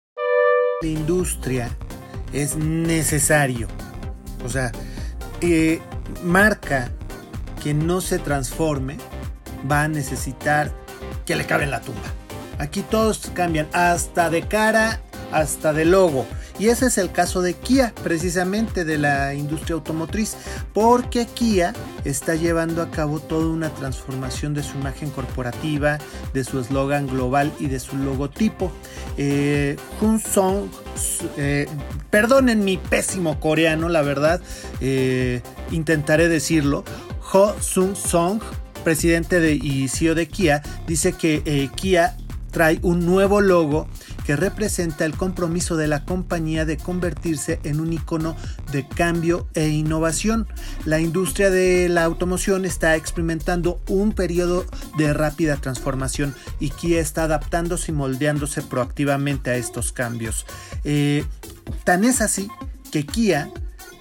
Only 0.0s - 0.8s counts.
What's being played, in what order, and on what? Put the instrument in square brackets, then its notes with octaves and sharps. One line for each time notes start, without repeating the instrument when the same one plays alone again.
[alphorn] B4 [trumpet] D5